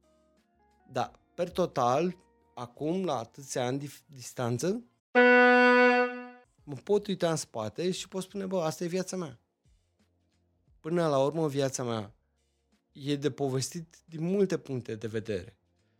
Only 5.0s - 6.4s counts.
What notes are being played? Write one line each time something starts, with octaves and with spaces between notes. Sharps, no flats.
B3